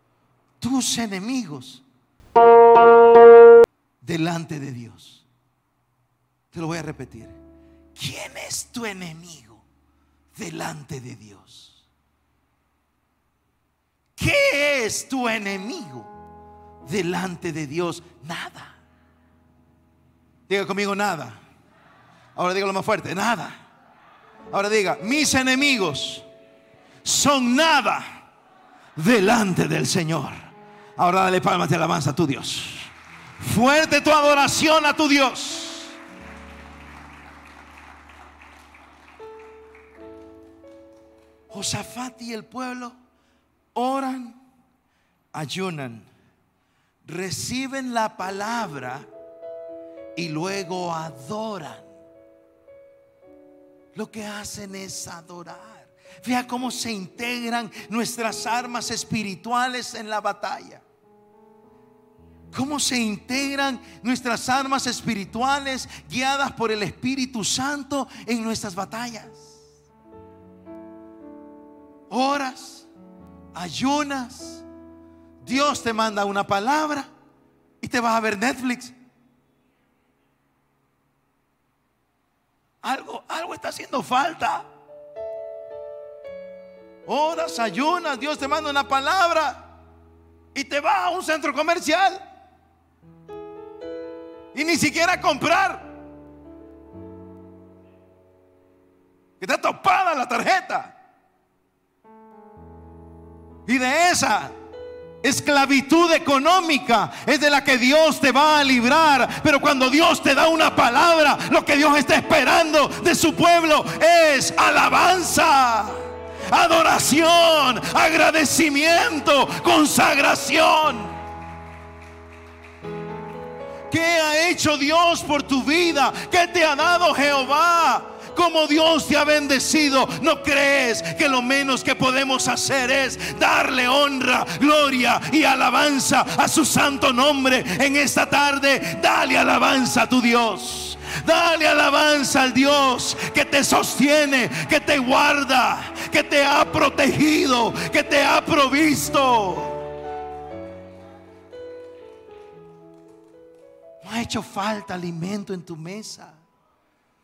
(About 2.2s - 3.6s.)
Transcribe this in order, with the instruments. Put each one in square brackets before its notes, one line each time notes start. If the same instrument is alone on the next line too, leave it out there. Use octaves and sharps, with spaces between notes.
[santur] A#3
A#3
A#3